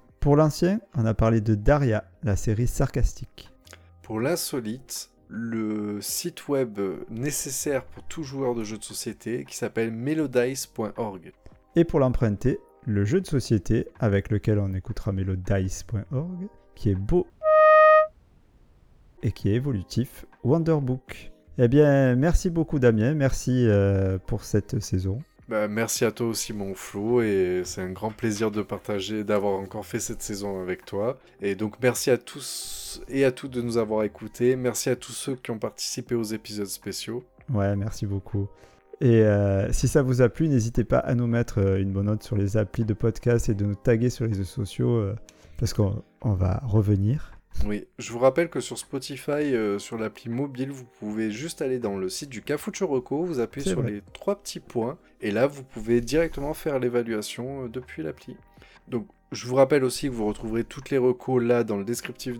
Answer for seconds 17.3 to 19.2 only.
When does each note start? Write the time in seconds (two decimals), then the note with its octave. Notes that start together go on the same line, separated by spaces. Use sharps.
17.44 D#5